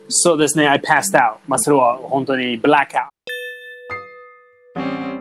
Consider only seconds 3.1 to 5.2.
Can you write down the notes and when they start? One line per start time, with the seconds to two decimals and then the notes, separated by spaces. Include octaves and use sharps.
3.27 B4 A6
3.90 D#6 C7
4.76 A1 G3 C4 C#4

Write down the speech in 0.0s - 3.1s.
そうですね、I passed out。まあ、それは本当に black out。